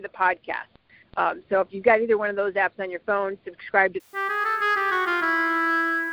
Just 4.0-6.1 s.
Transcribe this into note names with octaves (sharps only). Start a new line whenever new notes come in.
G4
G#4
A4
G#4
G4
F#4
F4
E4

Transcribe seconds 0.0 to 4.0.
the podcast. Um, so if you've got either one of those apps on your phone, subscribe to